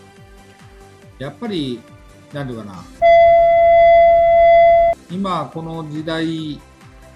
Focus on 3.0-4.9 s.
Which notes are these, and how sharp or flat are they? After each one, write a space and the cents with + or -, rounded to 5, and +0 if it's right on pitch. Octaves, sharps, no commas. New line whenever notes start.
E5 +45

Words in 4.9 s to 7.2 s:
今この時代